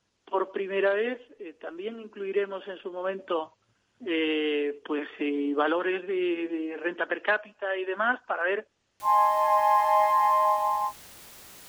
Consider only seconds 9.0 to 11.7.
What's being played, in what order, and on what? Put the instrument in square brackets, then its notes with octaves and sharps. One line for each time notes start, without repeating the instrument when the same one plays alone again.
[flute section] D#5 G#5 A5 C6